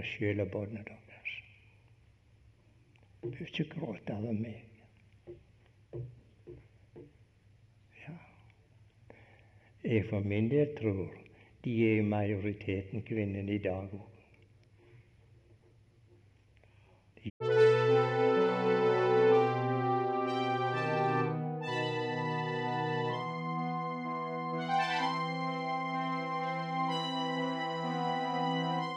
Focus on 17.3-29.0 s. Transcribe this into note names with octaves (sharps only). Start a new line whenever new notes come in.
B2 A4
B4
A4
C4
F#3
B2
C4 G4
C4
C4 G5
D#3 A5
B3
A5
B2 B5
B2
B3
E3 C6
B3
E3
E3
F#5
G5
A5
B5
C4 C6
C4
C4
C4
E3 B5
E3
B3
B3
B3 C6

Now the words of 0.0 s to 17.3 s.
sjel og barna deres. Du ikke gråte over meg. Ja, jeg for min del tror de er i majoriteten kvinnene i dag òg. Det